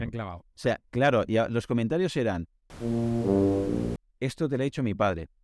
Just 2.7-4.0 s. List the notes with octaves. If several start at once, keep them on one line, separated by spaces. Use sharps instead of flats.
A#2
G2
A#1